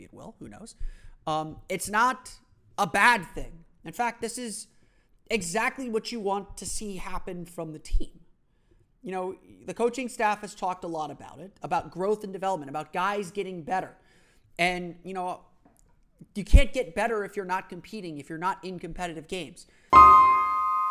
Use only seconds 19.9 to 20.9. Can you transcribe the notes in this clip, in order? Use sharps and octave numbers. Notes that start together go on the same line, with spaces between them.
C6 D#6